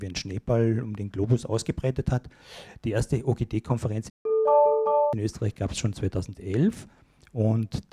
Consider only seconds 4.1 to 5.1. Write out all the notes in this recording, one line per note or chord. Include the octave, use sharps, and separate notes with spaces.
A4
D5 A5 D6
A4
D5 A5 D6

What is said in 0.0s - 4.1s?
wie ein Schneeball um den Globus ausgebreitet hat. Die erste OGD-Konferenz